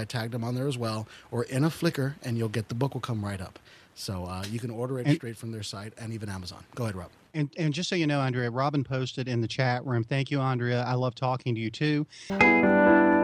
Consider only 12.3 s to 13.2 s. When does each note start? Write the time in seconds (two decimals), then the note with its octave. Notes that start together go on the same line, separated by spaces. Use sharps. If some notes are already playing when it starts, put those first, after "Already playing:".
Already playing: G3
12.41 B3 E4 G#4
12.63 G3 D4
12.86 B3 E4